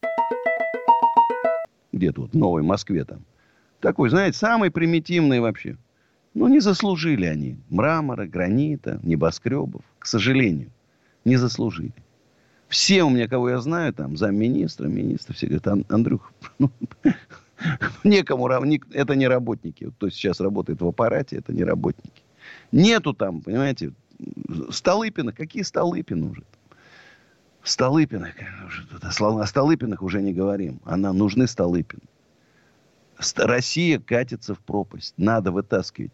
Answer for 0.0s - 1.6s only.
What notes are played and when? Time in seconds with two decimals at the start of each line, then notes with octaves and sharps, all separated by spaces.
0.03 E5
0.18 A#5
0.31 B4
0.46 E5
0.60 E5
0.74 B4
0.88 A#5
1.02 A#5
1.17 A#5
1.30 B4
1.44 E5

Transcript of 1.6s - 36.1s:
Где-то вот в Новой Москве там. Такой, знаете, самый примитивный вообще. Ну, не заслужили они мрамора, гранита, небоскребов. К сожалению, не заслужили. Все у меня, кого я знаю, там, замминистра, министра, все говорят, Андрюх, ну, Некому, это не работники. Кто сейчас работает в аппарате, это не работники. Нету там, понимаете, Столыпина. Какие Столыпины уже? Столыпина. О Столыпинах уже не говорим. Она нужны Столыпины. Россия катится в пропасть. Надо вытаскивать.